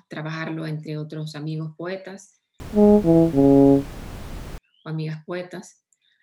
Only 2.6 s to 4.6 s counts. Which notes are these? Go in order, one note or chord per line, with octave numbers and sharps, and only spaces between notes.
G#3
E3
C#3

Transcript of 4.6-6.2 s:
o amigas poetas.